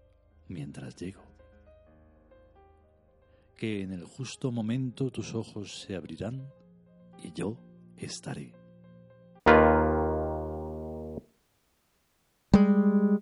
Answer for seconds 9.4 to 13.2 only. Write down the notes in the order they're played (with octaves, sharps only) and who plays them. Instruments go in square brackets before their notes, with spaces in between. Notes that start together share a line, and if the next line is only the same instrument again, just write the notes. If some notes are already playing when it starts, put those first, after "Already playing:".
[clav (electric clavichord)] D#2 D#3 A#3 F4 B4
[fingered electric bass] G3 G#3